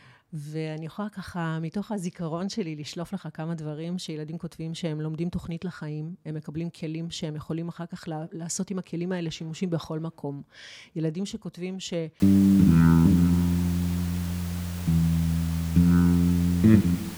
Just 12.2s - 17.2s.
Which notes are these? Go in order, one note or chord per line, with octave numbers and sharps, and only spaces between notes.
G2
F2
E2
G2
F2
E2
F2
A2
G2
F2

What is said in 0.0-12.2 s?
ואני יכולה ככה, מתוך הזיכרון שלי, לשלוף לך כמה דברים שילדים כותבים שהם לומדים תוכנית לחיים, הם מקבלים כלים שהם יכולים אחר כך לעשות עם הכלים האלה שימושים בכל מקום. ילדים שכותבים